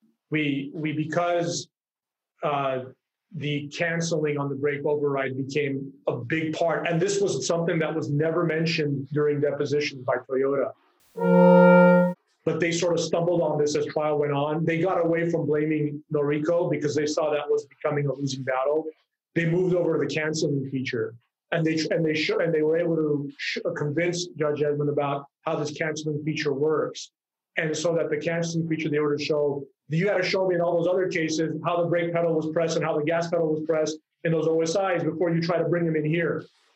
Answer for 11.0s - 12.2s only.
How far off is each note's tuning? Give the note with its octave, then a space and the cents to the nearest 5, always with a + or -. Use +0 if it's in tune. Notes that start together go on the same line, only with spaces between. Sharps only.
F3 +40 A#4 +0